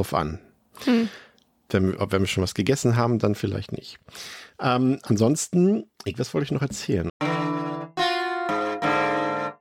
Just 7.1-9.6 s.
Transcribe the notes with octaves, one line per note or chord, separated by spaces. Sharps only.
D3 E3
F4 F#4
G#2
G#2 D3 A#3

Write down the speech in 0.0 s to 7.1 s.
drauf an. Hm. Wenn, wir, wenn wir schon was gegessen haben, dann vielleicht nicht. Ähm, ansonsten, ich, was wollte ich noch erzählen,